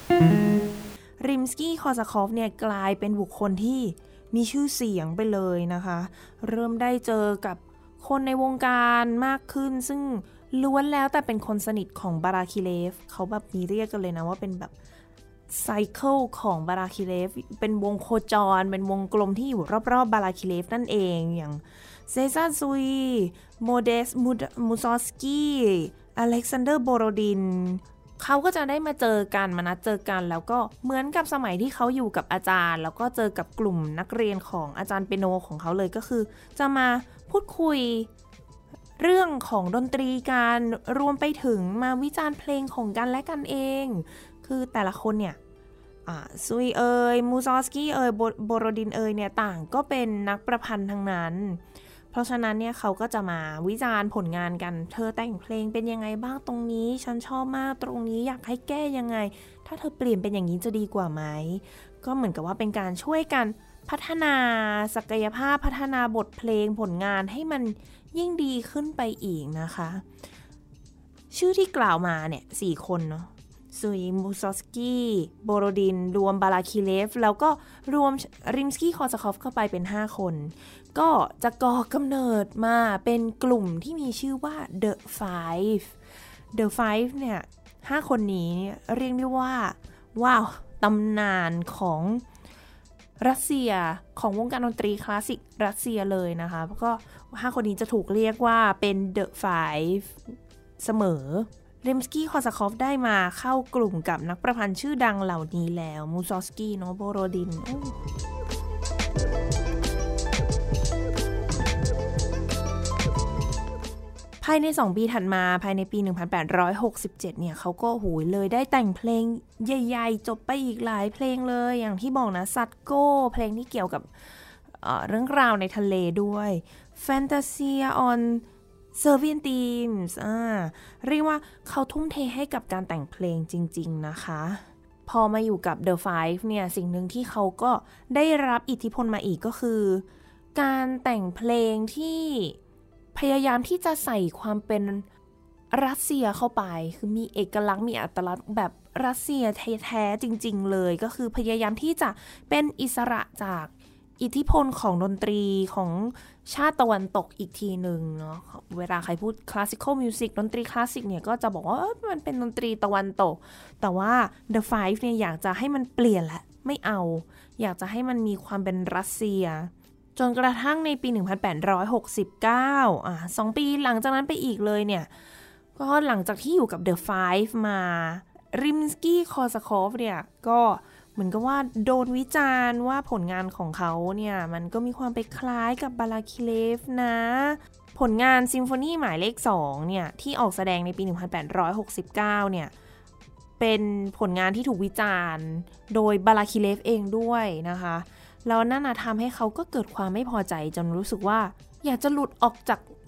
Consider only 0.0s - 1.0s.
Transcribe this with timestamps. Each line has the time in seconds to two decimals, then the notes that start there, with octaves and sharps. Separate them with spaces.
0.10 F4
0.20 E3
0.30 G#3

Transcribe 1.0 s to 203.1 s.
ริมสกี้คอซาคอฟเนี่ยกลายเป็นบุคคลที่มีชื่อเสียงไปเลยนะคะเริ่มได้เจอกับคนในวงการมากขึ้น ซึ่งล้วนแล้วแต่เป็นคนสนิทของบาลาคิเลฟ เขาแบบมีเรียกกันเลยนะว่าเป็นแบบ circle ของบาลาคิเลฟ เป็นวงโคจร เป็นวงกลมที่อยู่รอบๆบาลาคิเลฟนั่นเองอย่างเซซาร์คุยโมเดสมูซอสกี้อเล็กซานเดอร์โบโรดินเขาก็จะได้มาเจอกันมานัดเจอกัน แล้วก็เหมือนกับสมัยที่เขาอยู่กับอาจารย์ แล้วก็เจอกับกลุ่มนักเรียนของอาจารย์เปียโนของเขาเลยก็คือจะมาพูดคุยเรื่องของดนตรีการรวมไปถึงมาวิจารณ์เพลงของกันและกันเองคือแต่ละคนเนี่ยซุยเอย มูซอสกี้เอยโบโรดินเอยเนี่ยต่างก็เป็นนักประพันธ์ทั้งนั้นเพราะฉะนั้นเนี่ยเขาก็จะมาวิจารณ์ผลงานกัน เธอแต่งเพลงเป็นยังไงบ้างตรงนี้ ฉันชอบมากตรงนี้อยากให้แก้ยังไงถ้าเธอเปลี่ยนเป็นอย่างนี้จะดีกว่าไหมก็เหมือนกับว่าเป็นการช่วยกันพัฒนาศักยภาพพัฒนาบทเพลงผลงานให้มันยิ่งดีขึ้นไปอีกนะคะชื่อที่กล่าวมาเนี่ยสี่คนเนาะคุยมูซอสกี้โบโรดิน รวมบาลาคิเลฟ แล้วก็รวม ริมสกี้คอซาคอฟเข้าไปเป็น 5 คน ก็ จะก่อกำเนิดมาเป็นกลุ่มที่มีชื่อว่า The Five The Five เนี่ย ห้าคนนี้เรียกได้ว่าว้าวตำนานของรัสเซียของวงการดนตรีคลาสสิกรัสเซียเลยนะคะ แล้วก็ ห้าคนนี้จะถูกเรียกว่าเป็น The Five เสมอริมสกี้คอซาคอฟได้มาเข้ากลุ่มกับนักประพันธ์ชื่อดังเหล่านี้แล้วมูซอสกี้โนโบโรดิน ภายใน 2 ปีถัดมาภายในปี 1867 เนี่ยเขาก็หูยเลยได้แต่งเพลง ใหญ่ๆ จบไปอีกหลายเพลงเลย อย่างที่บอกนะซัตโก้ เพลงที่เกี่ยวกับเเรื่องราวในทะเลด้วย Fantasia on s e r v i a n Teams อ่า เรียกว่าเขาทุ่มเทให้กับการแต่งเพลงจริง ๆ นะคะ พอมาอยู่กับ The Five เนี่ยสิ่งหนึ่งที่เขาก็ ได้รับอิทธิพลมาอีกก็คือการแต่งเพลงที่พยายามที่จะใส่ความเป็นรัสเซียเข้าไปคือมีเอกลักษณ์มีอัตลักษณ์แบบรัสเซียแท้ๆจริง ๆ เลย ก็คือพยายามที่จะเป็นอิสระจากอิทธิพลของดนตรีของชาติตะวันตกอีกทีหนึ่งเนาะ เวลาใครพูด classical music ดนตรีคลาสสิกเนี่ยก็จะบอกว่า มันเป็นดนตรีตะวันตกแต่ว่า The Five เนี่ยอยากจะให้มันเปลี่ยนแหละไม่เอา อยากจะให้มันมีความเป็นรัสเซียจนกระทั่งในปี 1869 อะสองปีหลังจากนั้นไปอีกเลยเนี่ย ก็หลังจากที่อยู่กับ The Five มา ริมสกี้คอซาคอฟเนี่ยก็เหมือนกับว่าโดนวิจารณ์ว่าผลงานของเขาเนี่ยมันก็มีความไปคล้ายกับบาลาคิเลฟนะ ผลงานซิมโฟนีหมายเลข2เนี่ยที่ออกแสดงในปี 1869 เนี่ย เป็นผลงานที่ถูกวิจารณ์โดยบาลาคิเลฟเองด้วยนะคะแล้วนั่นทำให้เขาก็เกิดความไม่พอใจจนรู้สึกว่าอยากจะหลุดออกจาก